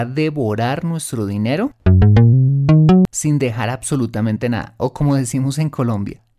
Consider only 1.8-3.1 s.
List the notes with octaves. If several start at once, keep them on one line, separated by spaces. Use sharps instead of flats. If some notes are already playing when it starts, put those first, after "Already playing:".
F#2
G#2
A#2
C3
C#3
D#3
F#3